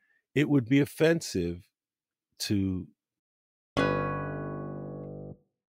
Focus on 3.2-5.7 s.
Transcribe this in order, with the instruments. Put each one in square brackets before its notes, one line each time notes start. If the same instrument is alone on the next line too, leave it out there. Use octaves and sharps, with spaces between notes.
[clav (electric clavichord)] G1 [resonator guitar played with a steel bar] C#4 B4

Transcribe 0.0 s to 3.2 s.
it would be offensive to